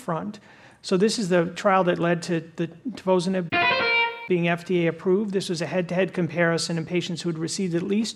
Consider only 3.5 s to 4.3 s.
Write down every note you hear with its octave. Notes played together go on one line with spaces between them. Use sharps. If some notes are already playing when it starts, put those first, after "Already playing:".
F4
B4
C5
A#4